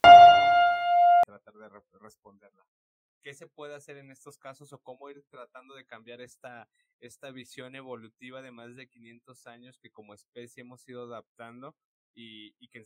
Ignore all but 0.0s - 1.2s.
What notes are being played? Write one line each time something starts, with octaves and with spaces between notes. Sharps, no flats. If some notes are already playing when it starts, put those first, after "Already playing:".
F5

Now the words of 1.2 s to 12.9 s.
tratar de responderla. ¿Qué se puede hacer en estos casos o cómo ir tratando de cambiar esta, esta visión evolutiva de más de 500 años que como especie hemos ido adaptando y, y que en